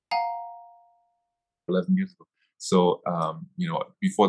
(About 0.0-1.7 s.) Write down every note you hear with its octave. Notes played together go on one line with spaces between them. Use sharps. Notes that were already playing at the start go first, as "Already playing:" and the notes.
F5 F#5 G#5 A#5